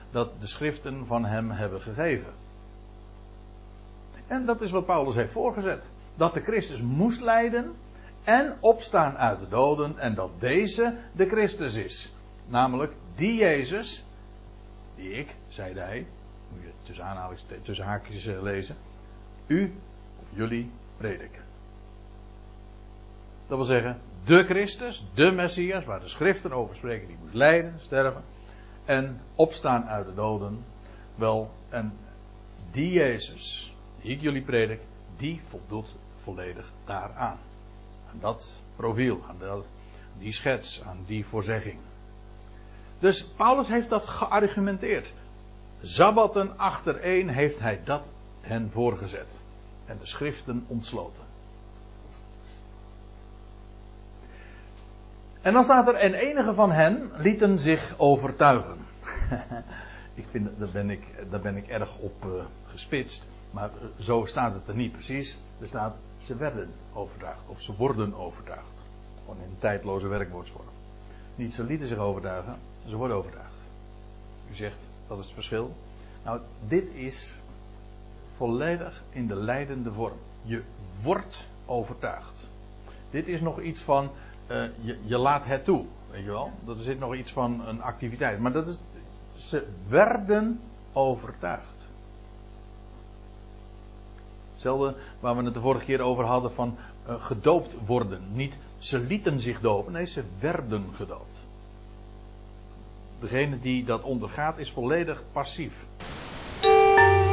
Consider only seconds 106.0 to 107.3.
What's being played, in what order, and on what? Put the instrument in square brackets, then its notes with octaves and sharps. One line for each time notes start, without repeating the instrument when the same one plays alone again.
[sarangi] G4 [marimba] A4
[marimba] F#2